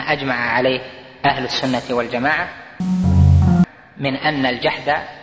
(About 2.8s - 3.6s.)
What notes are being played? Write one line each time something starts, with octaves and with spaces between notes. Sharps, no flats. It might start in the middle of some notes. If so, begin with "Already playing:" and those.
Already playing: F#3
F2 C#3
F#3
F3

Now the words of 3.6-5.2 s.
من أن الجحد